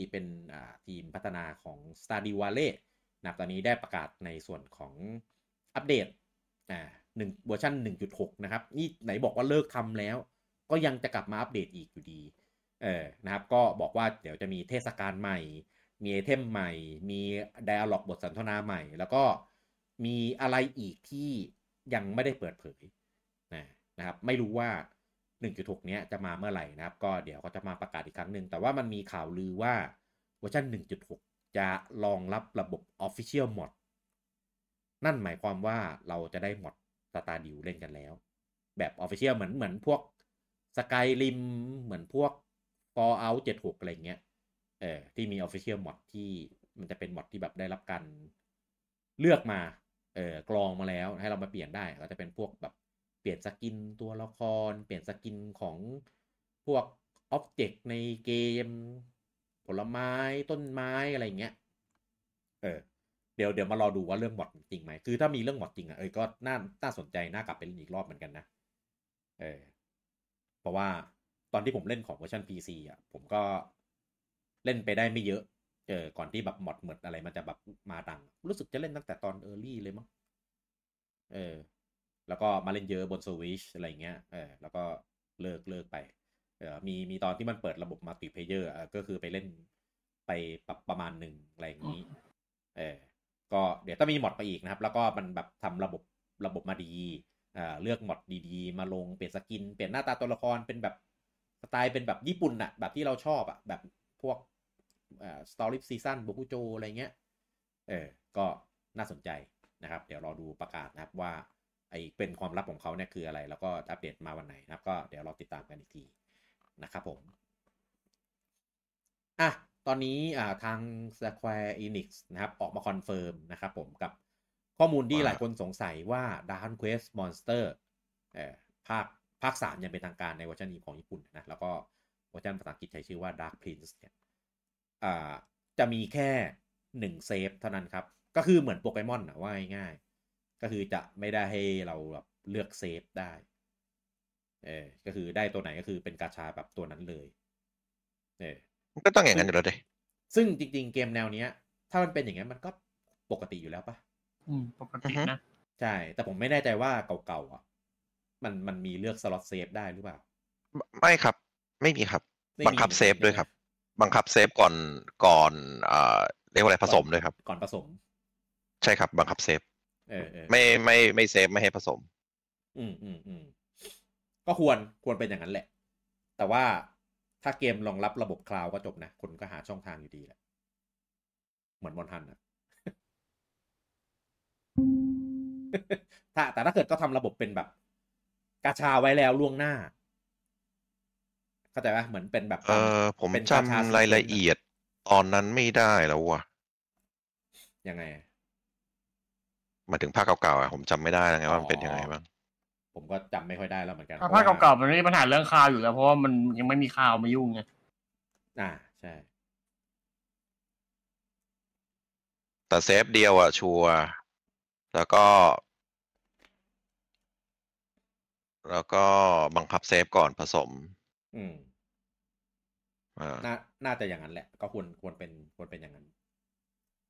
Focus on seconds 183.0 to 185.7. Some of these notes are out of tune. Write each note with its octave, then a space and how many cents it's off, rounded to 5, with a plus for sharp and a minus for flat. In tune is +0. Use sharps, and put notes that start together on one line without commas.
C4 +15